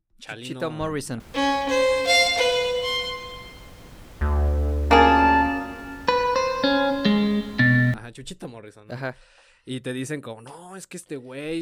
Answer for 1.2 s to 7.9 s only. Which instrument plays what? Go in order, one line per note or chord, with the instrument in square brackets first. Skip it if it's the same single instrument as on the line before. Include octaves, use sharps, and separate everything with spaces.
[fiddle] C#4
C5
F5
B4
C6
[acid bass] D2
[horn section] A#2 A5 [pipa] A#3 G#4 [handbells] C#4 F6
[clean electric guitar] B4
C5
C#4
G#3
B2